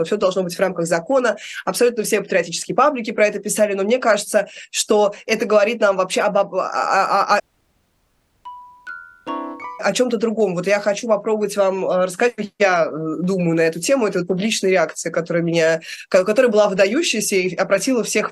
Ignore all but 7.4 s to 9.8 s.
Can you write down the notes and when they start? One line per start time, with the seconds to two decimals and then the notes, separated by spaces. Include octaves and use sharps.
8.45 B5
8.87 F6 F#6
9.27 C4 D4 E4 B4 A#5 C#6
9.60 B5 D6 C#7